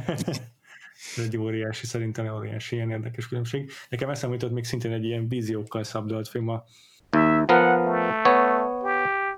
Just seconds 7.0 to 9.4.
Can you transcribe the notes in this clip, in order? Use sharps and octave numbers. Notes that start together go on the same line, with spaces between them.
D#2 E5
F3 B3 A#4 F#5
A3
B3 C#5
G4